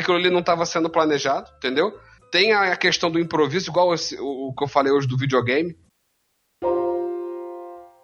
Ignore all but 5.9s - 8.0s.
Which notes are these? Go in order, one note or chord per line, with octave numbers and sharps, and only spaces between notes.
F4 G4 C5 A#5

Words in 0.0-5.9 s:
aquilo ali não estava sendo planejado, entendeu? Tem a questão do improviso, igual esse- o, o que eu falei hoje do videogame.